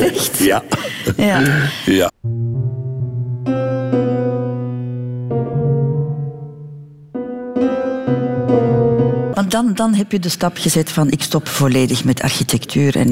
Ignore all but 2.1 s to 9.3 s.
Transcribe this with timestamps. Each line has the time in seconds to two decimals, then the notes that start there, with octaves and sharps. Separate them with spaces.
2.24 A#2
2.54 C3
3.00 B2
3.46 C4
3.92 B3
5.31 C3 A#3
5.46 A#3
5.53 D3
5.61 C#3
5.92 D3
7.14 B3
7.56 B3
7.61 C4
8.07 C3 B3
8.37 B2
8.48 B3
8.53 A#3
8.69 C3
8.77 B2
8.85 C3
8.98 C3 B3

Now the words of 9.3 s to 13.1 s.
Want dan, dan heb je de stap gezet van ik stop volledig met architectuur en